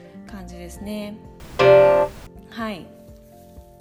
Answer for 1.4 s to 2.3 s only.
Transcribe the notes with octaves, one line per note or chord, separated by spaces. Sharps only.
C3 F3 D4